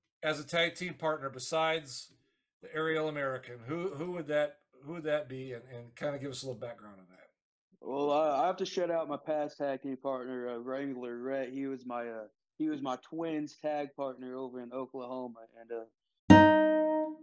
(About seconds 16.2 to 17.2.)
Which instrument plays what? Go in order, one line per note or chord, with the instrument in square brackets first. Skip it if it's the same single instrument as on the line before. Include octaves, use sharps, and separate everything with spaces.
[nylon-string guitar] D#4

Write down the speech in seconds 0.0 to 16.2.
as a tag team partner besides the Aerial American. Who who would that who would that be and, and kind of give us a little background on that. Well, I I have to shout out my past tag team partner, uh, Wrangler Rhett. He was my uh, he was my twins tag partner over in Oklahoma, and uh,